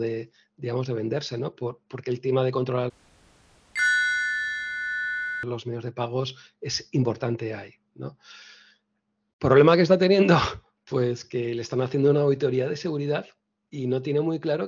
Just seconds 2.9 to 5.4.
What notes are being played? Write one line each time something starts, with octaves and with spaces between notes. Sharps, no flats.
F#6 A6 C7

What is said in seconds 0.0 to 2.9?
de, digamos, de venderse, ¿no? porque el tema de controlar